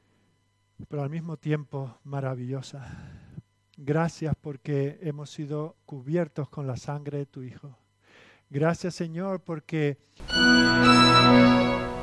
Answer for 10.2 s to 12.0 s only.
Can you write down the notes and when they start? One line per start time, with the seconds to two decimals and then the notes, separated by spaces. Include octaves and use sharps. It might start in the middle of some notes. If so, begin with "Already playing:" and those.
10.32 B2 F#3 B3 E4 F#6
10.82 E6
11.31 C#5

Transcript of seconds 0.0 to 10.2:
pero al mismo tiempo maravillosa. Gracias porque hemos sido cubiertos con la sangre de tu Hijo. Gracias, Señor, porque